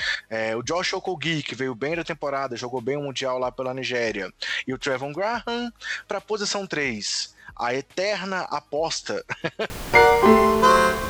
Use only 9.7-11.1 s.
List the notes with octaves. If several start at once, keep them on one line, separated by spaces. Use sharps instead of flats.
A#4 D5 F#5 C7
A3 G4 C6
F#3 C5